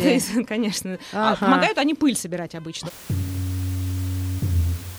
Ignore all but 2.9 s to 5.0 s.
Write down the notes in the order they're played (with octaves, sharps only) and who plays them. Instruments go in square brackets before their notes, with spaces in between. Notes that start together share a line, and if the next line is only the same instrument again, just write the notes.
[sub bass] F#2
F#2
F2
E2
F2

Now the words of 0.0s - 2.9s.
Это, из- конечно. А Ага. помогают они пыль собирать обычно.